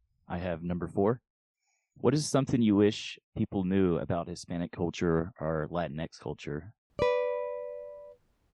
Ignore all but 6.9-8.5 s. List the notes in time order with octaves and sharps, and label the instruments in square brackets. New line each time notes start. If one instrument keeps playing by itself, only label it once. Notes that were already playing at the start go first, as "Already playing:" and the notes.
[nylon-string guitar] B4 D5